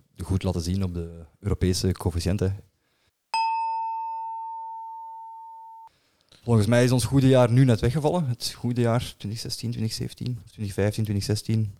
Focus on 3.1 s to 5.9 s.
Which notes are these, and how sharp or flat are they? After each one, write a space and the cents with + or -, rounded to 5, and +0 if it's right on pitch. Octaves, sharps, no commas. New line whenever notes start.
A5 +40